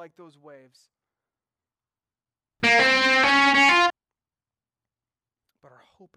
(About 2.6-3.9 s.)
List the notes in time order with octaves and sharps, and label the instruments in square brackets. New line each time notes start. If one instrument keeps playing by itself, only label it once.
[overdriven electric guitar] A#3
C4
C#4
C#4
F4